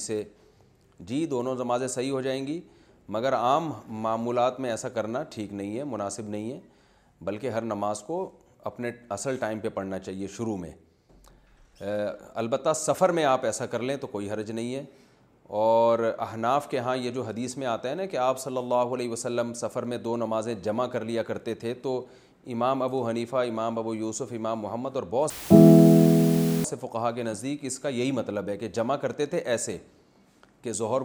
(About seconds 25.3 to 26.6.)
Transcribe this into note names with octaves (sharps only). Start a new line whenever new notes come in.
E3 G#3 B3 E5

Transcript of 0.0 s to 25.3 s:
سے جی دونوں نمازیں صحیح ہو جائیں گی مگر عام معمولات میں ایسا کرنا ٹھیک نہیں ہے مناسب نہیں ہے بلکہ ہر نماز کو اپنے اصل ٹائم پہ پڑھنا چاہیے شروع میں البتہ سفر میں آپ ایسا کر لیں تو کوئی حرج نہیں ہے اور احناف کے ہاں یہ جو حدیث میں آتا ہے نا کہ آپ صلی اللہ علیہ وسلم سفر میں دو نمازیں جمع کر لیا کرتے تھے تو امام ابو حنیفہ امام ابو یوسف امام محمد اور بہت